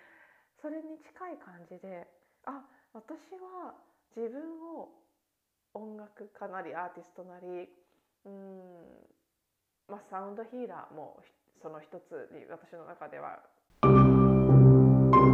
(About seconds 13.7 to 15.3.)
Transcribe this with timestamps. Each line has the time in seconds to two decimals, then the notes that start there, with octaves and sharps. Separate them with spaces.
13.83 C2 C3 G3 D6
14.49 C2 C3 G3
15.13 C3 G3 C6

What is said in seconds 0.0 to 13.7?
それに近い感じであ私は自分を音楽家なりアーティストなりうん、まあ、サウンドヒーラーもその一つに私の中では